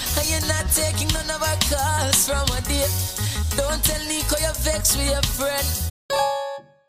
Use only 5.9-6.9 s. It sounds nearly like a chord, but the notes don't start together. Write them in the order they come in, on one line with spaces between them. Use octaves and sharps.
C#5 A5 D5 G#5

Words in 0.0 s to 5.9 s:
And you're not taking none of our calls from a day. Don't tell Nico you're vexed with your friend.